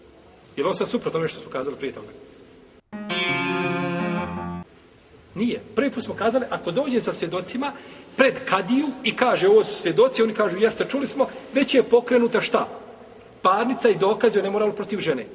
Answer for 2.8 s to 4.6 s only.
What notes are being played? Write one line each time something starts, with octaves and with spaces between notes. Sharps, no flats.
G#3
F3 F#3
C#3
F#3
C#3
C#3
G#3
F2
F2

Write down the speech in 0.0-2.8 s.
je li ovo sad suprot tome što smo kazali prije toga?